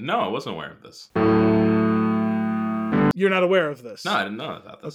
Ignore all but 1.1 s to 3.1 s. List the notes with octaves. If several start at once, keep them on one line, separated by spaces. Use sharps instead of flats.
A2 F#3 A3
D3 G3 B3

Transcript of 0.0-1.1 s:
No, I wasn't aware of this.